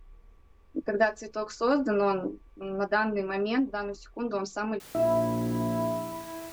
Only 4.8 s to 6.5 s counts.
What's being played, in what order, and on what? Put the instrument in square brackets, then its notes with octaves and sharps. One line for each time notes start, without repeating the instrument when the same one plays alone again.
[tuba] A#1 [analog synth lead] E4 [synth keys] E5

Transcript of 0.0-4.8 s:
Когда цветок создан, он на данный момент, в данную секунду, он самый